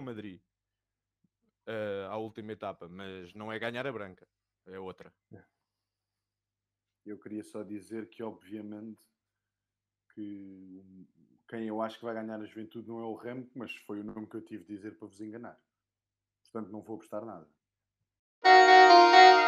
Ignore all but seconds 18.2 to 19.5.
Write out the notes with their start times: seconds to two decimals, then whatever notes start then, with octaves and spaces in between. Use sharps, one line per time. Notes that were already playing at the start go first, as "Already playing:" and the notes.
18.44 D#4 F#4 A#4 F5
18.68 F#4
18.90 F4
19.13 F#4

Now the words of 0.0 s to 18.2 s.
Madrid. Ah, à última etapa, mas não é ganhar a branca, é outra. Eu queria só dizer que, obviamente, que quem eu acho que vai ganhar a juventude não é o Remco, mas foi o nome que eu tive de dizer para vos enganar. Portanto, não vou apostar nada.